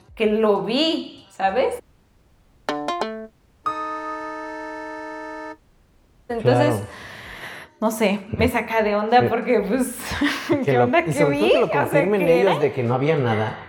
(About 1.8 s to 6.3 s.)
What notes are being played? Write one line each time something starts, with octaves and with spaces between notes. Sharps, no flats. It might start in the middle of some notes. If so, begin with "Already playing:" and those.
D3
F4
A3
D#4 A4 D#6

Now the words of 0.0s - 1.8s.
que lo vi, ¿sabes?